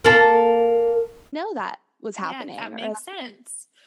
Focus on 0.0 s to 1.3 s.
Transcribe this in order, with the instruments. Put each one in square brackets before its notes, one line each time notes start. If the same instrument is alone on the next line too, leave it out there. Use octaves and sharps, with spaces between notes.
[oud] A#3 A4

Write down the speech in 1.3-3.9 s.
know that was happening. Yeah, that makes sense.